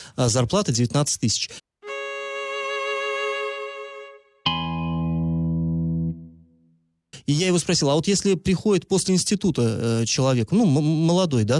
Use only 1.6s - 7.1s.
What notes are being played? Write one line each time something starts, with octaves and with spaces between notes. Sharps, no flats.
G#4 C#5
E2 G#5 B5 C6